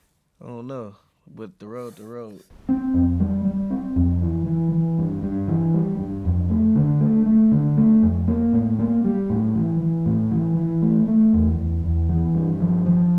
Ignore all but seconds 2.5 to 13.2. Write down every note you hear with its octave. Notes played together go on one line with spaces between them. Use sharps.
C4
F2
G3
G3
C4
F2
E3
E3
E3
G2
G2
E3
G3
G2
F2
A3
D3
A3
A3
D3
A3
F2
A#3
A2
A#3
G3
A2
E3
E3
A2
E3
E3
A3
A3
E2
E2
E2
E3
G2
F3
F3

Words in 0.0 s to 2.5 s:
I don't know, but the road, the road.